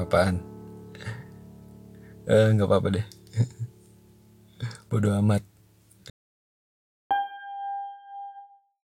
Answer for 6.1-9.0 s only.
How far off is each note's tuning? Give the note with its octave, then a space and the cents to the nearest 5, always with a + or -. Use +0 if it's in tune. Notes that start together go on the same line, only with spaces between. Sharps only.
G5 +30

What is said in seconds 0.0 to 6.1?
apaan. Eh, nggak uh, apa-apa deh. Bodoh amat.